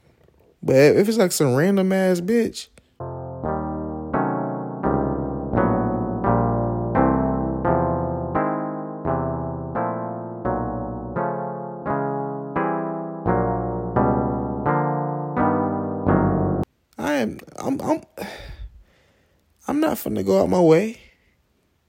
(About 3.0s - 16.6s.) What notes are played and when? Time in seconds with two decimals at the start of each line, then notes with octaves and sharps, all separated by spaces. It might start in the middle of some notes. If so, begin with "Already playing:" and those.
Already playing: F2 C3 F3
3.44 D#2 D#3 G3
4.14 C3 D#3 F#3 A3 C#4
4.83 C#2 C3 D#3 G3
5.53 A#1 A2 F#3 B3
6.24 A#1 A#2 G3
6.95 C2 C3 E3 A3 C4
7.65 E2 C3 F3
8.35 D#3 G#3 C4 E4
9.05 E2 C3 E3
9.75 A#2 F3 A3 C4 E4
10.45 B1 A#2 F#3
11.16 C#3 F3 A3 C#4
11.86 C#3 E3 G#3 C#4
12.56 E3 G3 C4 E4 G#4
13.26 A#1 A#2 F#3 A#3
13.96 C#2 B2 G3
14.66 D3 F3 A#3
15.37 G2 D#3 G3 B3
16.07 G1 F#2 D#3 F#3 A#3